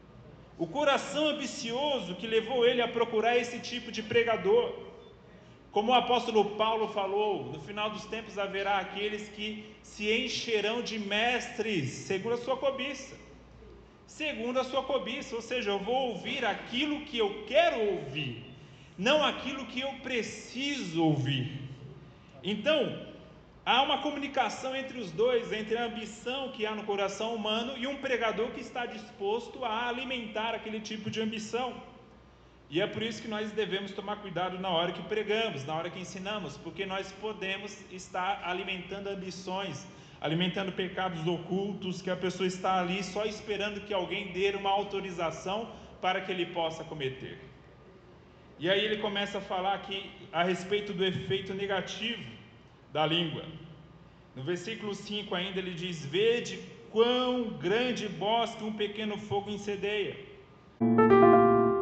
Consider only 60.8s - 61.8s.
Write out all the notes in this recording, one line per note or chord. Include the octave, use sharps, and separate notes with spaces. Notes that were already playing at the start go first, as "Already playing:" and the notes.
Already playing: A#2 A3 E4
A4
G4
F4
F4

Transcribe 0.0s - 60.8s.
O coração ambicioso que levou ele a procurar esse tipo de pregador. Como o apóstolo Paulo falou, no final dos tempos haverá aqueles que se encherão de mestres, segundo a sua cobiça. Segundo a sua cobiça, ou seja, eu vou ouvir aquilo que eu quero ouvir, não aquilo que eu preciso ouvir. Então, há uma comunicação entre os dois, entre a ambição que há no coração humano e um pregador que está disposto a alimentar aquele tipo de ambição. E é por isso que nós devemos tomar cuidado na hora que pregamos, na hora que ensinamos, porque nós podemos estar alimentando ambições, alimentando pecados ocultos que a pessoa está ali só esperando que alguém dê uma autorização para que ele possa cometer. E aí ele começa a falar aqui a respeito do efeito negativo da língua. No versículo 5 ainda ele diz: Vede quão grande bosque um pequeno fogo incendeia.